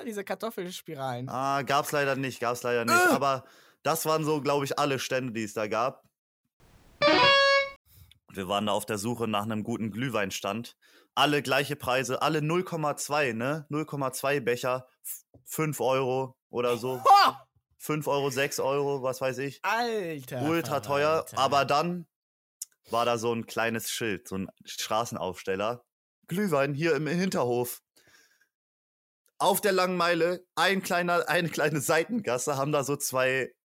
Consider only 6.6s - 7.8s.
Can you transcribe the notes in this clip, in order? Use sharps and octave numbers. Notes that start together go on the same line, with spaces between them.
D5
D#4
F#4
B4
C#5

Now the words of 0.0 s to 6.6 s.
Diese Kartoffelspiralen. Ah, gab's leider nicht, gab's leider nicht. Äh. Aber das waren so, glaube ich, alle Stände, die es da gab.